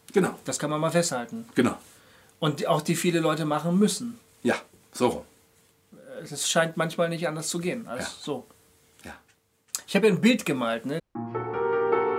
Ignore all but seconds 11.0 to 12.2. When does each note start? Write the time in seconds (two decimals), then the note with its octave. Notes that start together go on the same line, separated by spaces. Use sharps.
11.15 A#2
11.34 F#4 A4
11.53 G4 A#4
11.73 G4 A#4
11.92 F#4 A4